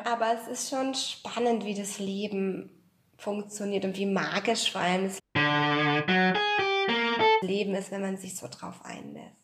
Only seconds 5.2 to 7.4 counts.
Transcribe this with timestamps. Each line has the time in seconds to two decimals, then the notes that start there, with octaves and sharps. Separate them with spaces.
5.36 D3
6.09 F#3
6.35 G#4
6.59 G4
6.89 A#3
7.20 A4